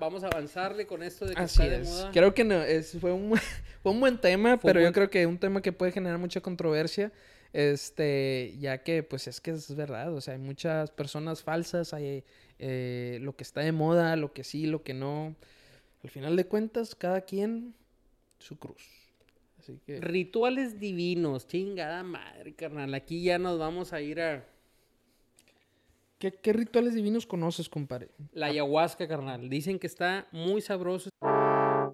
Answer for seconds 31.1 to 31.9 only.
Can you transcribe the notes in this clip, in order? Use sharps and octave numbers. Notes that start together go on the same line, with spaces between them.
C#3 G#3 E4 G4 A4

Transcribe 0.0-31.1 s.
vamos a avanzarle con esto de que Así está de es. moda. Creo que no, es, fue, un, fue un buen tema, Fue pero yo creo que un tema que puede generar mucha controversia. Este, ya que, pues es que es verdad. O sea, hay muchas personas falsas, hay eh, lo que está de moda, lo que sí, lo que no. Al final de cuentas, cada quien su cruz. Así que. Rituales divinos, chingada madre, carnal. Aquí ya nos vamos a ir a ¿Qué, qué rituales divinos conoces, compadre? la ayahuasca, carnal. Dicen que está muy sabroso